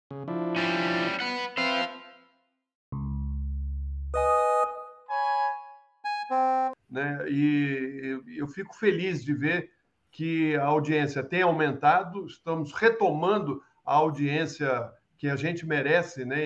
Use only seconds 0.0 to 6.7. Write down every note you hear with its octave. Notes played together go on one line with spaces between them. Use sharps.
C#3
F3 D4 E4
G3 C#4
B4 F#5
C4 B4 C5 E5 F5
C#2
B4 D#5 G#5 D#6
C#5 G#5 B5
G#5
C4